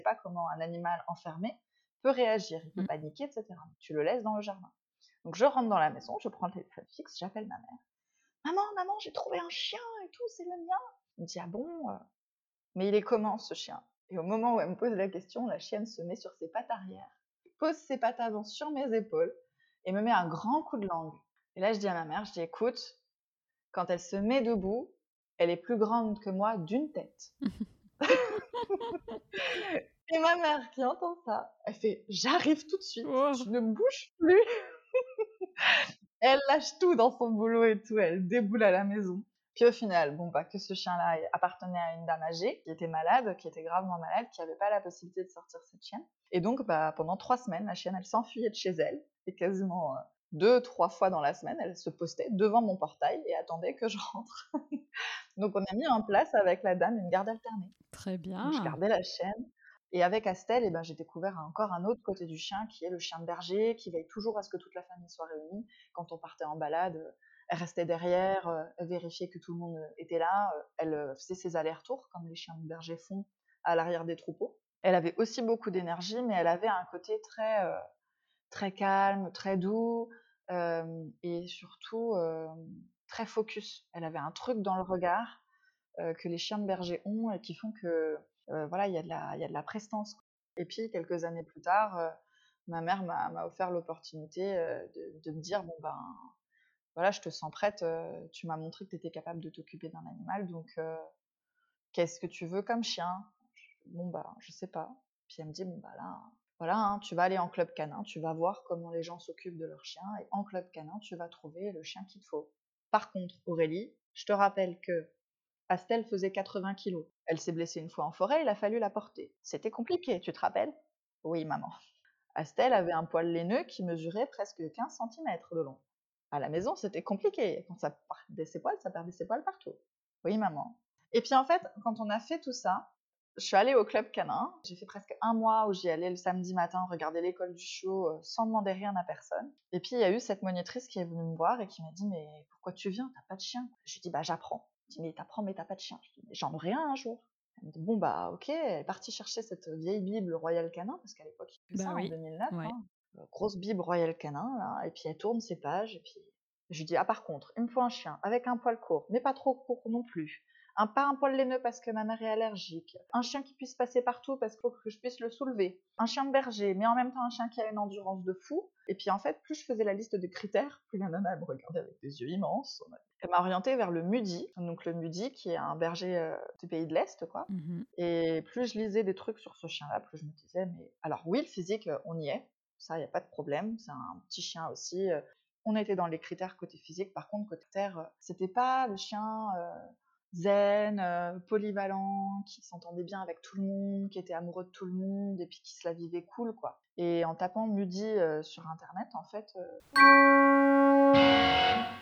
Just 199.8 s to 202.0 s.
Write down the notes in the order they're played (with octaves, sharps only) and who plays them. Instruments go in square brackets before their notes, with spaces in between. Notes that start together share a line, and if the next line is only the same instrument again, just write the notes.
[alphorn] C#4 [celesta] C#6 B6 D7 [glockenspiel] G6
[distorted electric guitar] A#3 F#4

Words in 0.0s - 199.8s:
pas comment un animal enfermé peut réagir, il peut mmh. paniquer, etc. tu le laisses dans le jardin. Donc je rentre dans la maison, je prends le téléphone fixe, j'appelle ma mère. Maman, maman, j'ai trouvé un chien et tout, c'est le mien. Elle me dit, ah bon euh, Mais il est comment ce chien? Et au moment où elle me pose la question, la chienne se met sur ses pattes arrière, pose ses pattes avant sur mes épaules et me met un grand coup de langue. Et là, je dis à ma mère, je dis, écoute, quand elle se met debout, elle est plus grande que moi d'une tête. et ma mère qui entend ça, elle fait, j'arrive tout de suite, je ne bouge plus. elle lâche tout dans son boulot et tout, elle déboule à la maison. Puis au final, bon bah que ce chien-là appartenait à une dame âgée qui était malade, qui était gravement malade, qui n'avait pas la possibilité de sortir cette chienne. Et donc bah pendant trois semaines, la chienne elle s'enfuyait de chez elle et quasiment euh, deux trois fois dans la semaine, elle se postait devant mon portail et attendait que je rentre. donc on a mis en place avec la dame une garde alternée. Très bien. je gardais la chienne. Et avec Astel, eh ben, j'ai découvert encore un autre côté du chien qui est le chien de berger, qui veille toujours à ce que toute la famille soit réunie. Quand on partait en balade, elle restait derrière, euh, vérifiait que tout le monde était là, euh, elle euh, faisait ses allers-retours comme les chiens de berger font à l'arrière des troupeaux. Elle avait aussi beaucoup d'énergie, mais elle avait un côté très très calme, très doux et surtout très focus. Elle avait un truc dans le regard que les chiens de berger ont et qui font que voilà, il y a de la y a de la prestance. Et puis quelques années plus tard, ma mère m'a offert l'opportunité de, de, me dire bon ben voilà, je te sens prête, euh, tu m'as montré que tu étais capable de t'occuper d'un animal, donc euh, qu'est-ce que tu veux comme chien? Bon, bah, je sais pas. Puis elle me dit, bon, bah là, voilà, hein, tu vas aller en club canin, tu vas voir comment les gens s'occupent de leur chien, et en club canin, tu vas trouver le chien qu'il te faut. Par contre, Aurélie, je te rappelle que Astel faisait 80 kilos. Elle s'est blessée une fois en forêt, il a fallu la porter. C'était compliqué, tu te rappelles? Oui, maman. Astel avait un poil laineux qui mesurait presque 15 cm de long. À la maison, c'était compliqué. Quand ça perdait ses poils, ça perdait ses poils partout. Oui, maman. Et puis en fait, quand on a fait tout ça, je suis allée au club canin. J'ai fait presque un mois où j'y allais le samedi matin regarder l'école du chiot euh, sans demander rien à personne. Et puis il y a eu cette monitrice qui est venue me voir et qui m'a dit mais pourquoi tu viens? T'as pas de chien? Je lui dis bah j'apprends. Je dis mais t'apprends mais t'as pas de chien. Je dis j'en aurai un un jour. Elle me dit bon bah ok. Elle est partie chercher cette vieille Bible Royal Canin parce qu'à l'époque il y avait bah ça en 2009. Hein. Euh, grosse bible Royal Canin, là, et puis elle tourne ses pages, et puis je lui dis, ah par contre, il me faut un chien avec un poil court, mais pas trop court non plus. Un, pas un poil laineux parce que ma mère est allergique. Un chien qui puisse passer partout parce qu'il faut que je puisse le soulever. Un chien de berger, mais en même temps un chien qui a une endurance de fou. Et puis en fait, plus je faisais la liste de critères, plus la nana me regardait avec des yeux immenses. Elle m'a orientée vers le Mudi, donc le Mudi qui est un berger euh, du pays de l'Est, quoi. Mm-hmm. Et plus je lisais des trucs sur ce chien-là, plus je me disais, mais alors oui, le physique, on y est ça, il n'y a pas de problème. C'est un petit chien aussi. Euh. On était dans les critères côté physique. Par contre, côté terre, euh, c'était pas le chien euh, zen, polyvalent, qui s'entendait bien avec tout le monde, qui était amoureux de tout le monde et puis qui se la vivait cool, quoi. Et en tapant Mudi sur Internet, en fait,